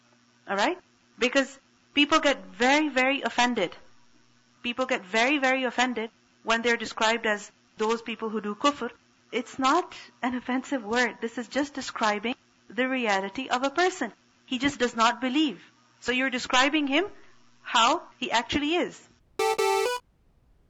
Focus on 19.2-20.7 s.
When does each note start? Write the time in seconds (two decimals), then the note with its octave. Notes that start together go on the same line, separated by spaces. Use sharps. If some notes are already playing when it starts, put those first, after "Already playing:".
19.39 G4 A4
19.58 G4 A4
19.86 B4